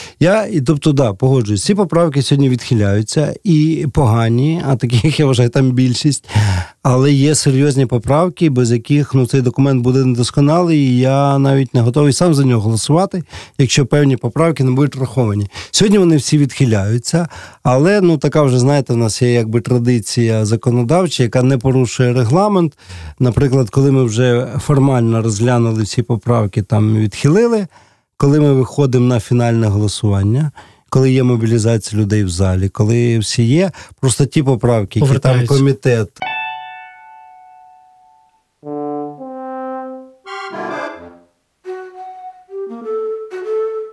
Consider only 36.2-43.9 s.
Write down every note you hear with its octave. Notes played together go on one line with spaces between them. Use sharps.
F#5 A5
D3
C4
G4 C6 C#6 F6
B2 D3 G3 A#3 E4 F4
D4 E4 G#4 C5 D6
F2
F#4
F#5
G4
A#3
A4
F#4
A4